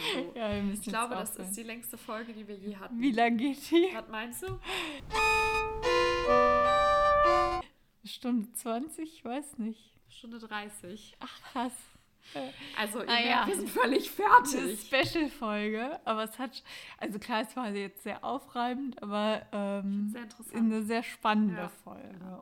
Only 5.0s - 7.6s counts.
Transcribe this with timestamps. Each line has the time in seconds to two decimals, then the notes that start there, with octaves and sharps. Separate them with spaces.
5.10 A4 D#6
5.83 F4 B4
6.28 B3 D5
6.65 G5
7.24 F4 F#5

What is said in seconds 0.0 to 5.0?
So. ja, ich glaube, das ist die längste Folge, die wir je hatten. Wie lange geht die? Was meinst du?